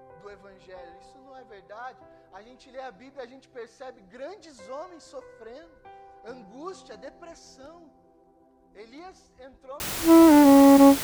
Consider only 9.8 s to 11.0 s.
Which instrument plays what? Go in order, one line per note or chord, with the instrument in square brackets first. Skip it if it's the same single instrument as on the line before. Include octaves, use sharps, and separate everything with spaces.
[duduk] E4
D4
C#4
C#4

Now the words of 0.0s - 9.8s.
do Evangelho. Isso não é verdade. A gente lê a Bíblia, a gente percebe grandes homens sofrendo, angústia, depressão. Elias entrou